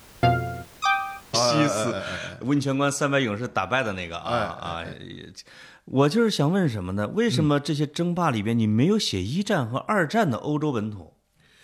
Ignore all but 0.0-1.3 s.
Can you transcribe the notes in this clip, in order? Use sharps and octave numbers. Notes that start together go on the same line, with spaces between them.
F2 B2 F5
G5 D6 D#6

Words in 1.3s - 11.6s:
西斯温泉关三百勇士打败的那个啊哎啊！我就是想问什么呢？为什么这些争霸里边你没有写一战和二战的欧洲本土？